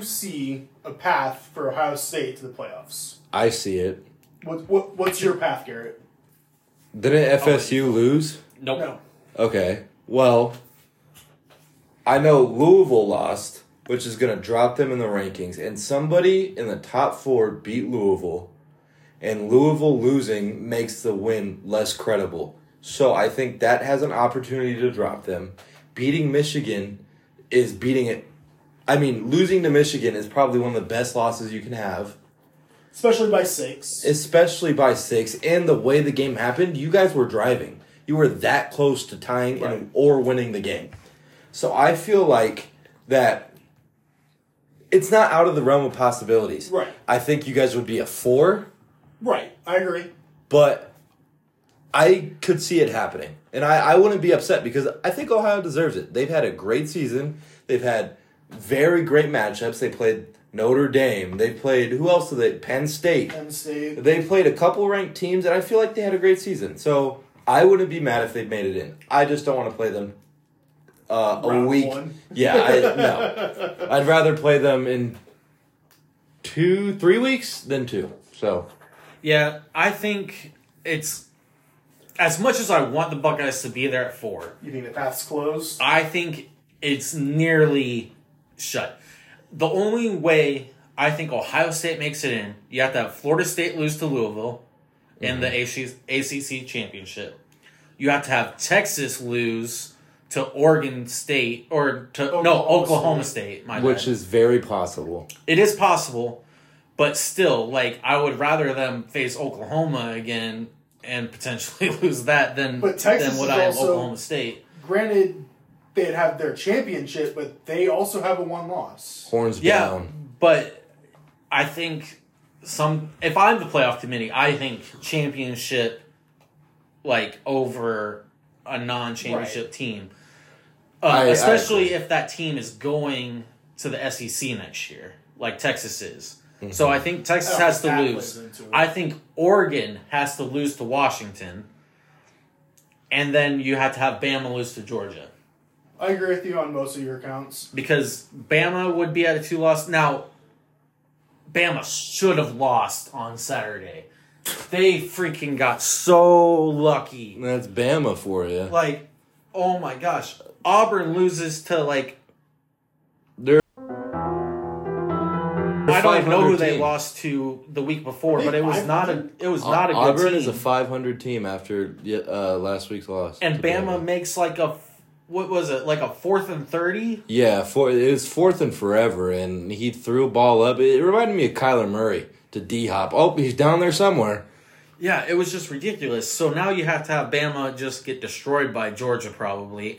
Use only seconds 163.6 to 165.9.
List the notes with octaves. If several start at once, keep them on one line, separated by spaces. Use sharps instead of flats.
C4
B2 B3
C4
E2 E4
F4
B2
E2
E3 G4
F4
F2 E4
E4
E3 B4
F2 G4